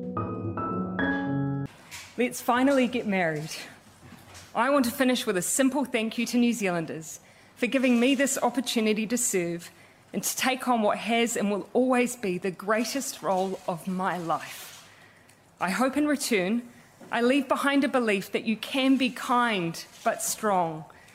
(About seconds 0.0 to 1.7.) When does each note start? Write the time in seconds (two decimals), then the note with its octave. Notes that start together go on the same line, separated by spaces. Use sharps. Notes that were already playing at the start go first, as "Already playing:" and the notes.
Already playing: F#3 B3
0.16 A2 D#6
0.43 A2
0.57 E6
0.71 F#3
0.99 C#4 G#6
1.27 C#3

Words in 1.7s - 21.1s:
let's finally get married. I want to finish with a simple thank you to New Zealanders for giving me this opportunity to serve and to take on what has and will always be the greatest role of my life. I hope in return, I leave behind a belief that you can be kind but strong,